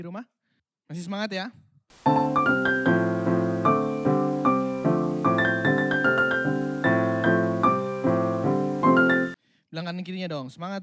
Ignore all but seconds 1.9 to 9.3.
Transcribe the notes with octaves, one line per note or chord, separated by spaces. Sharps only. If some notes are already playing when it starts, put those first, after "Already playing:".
D3 A3 C4 A5
A5
D6
C3 G3 C4 F6
G6
A2 F3 C4 G6
A2 F3 C4
D3 A3 C4 D6
D3 G3 C4
C3 G3 C4 D6
D3 F3 A3 C4
A2 F3 C4 D6
A6
G6
D3 G3 C4 A6
A6
G6
C3 A3 C4 F6
F6
G6
D3 G3 C4
A2 F3 C4 A6
A2 F3 A3 C4 G6
C3 G3 C4 D6
A2 F3 C4
D3 G3 C4
C3 F3 A3 C4 C6
F6
A6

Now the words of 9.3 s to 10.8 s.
Bilang kanan kirinya dong, semangat